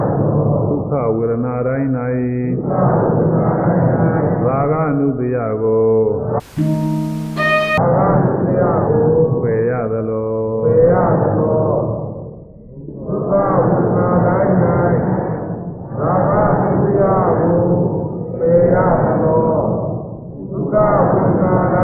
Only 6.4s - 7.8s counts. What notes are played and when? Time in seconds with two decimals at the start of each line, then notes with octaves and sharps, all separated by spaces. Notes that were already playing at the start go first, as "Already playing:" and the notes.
6.57 D#3 A3 D#4
7.37 D#5